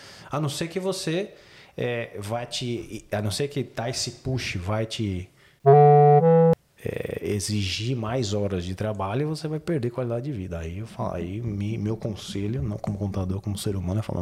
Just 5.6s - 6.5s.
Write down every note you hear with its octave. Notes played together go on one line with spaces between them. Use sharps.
C#3
D3
E3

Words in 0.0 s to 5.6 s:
A não ser que você é, vai te. A não ser que tá esse push vai te